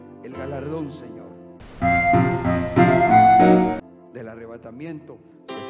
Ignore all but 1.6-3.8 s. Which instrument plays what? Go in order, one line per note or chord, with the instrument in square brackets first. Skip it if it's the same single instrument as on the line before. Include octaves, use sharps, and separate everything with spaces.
[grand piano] F2 [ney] F5
[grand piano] C3 F3
[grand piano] F2 [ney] D#5
[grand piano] C3 F3 [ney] F5
[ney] E5
F5
[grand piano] A2 [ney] F#5
[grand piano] F#3 A#3 D#4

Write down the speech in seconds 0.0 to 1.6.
el galardón, Señor,